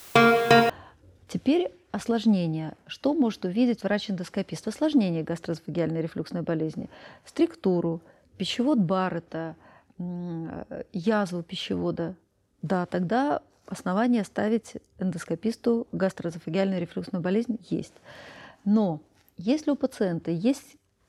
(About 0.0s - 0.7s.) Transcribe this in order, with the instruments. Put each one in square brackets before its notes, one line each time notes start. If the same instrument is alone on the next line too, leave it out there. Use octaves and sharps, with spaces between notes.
[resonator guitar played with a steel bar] A#3
A#3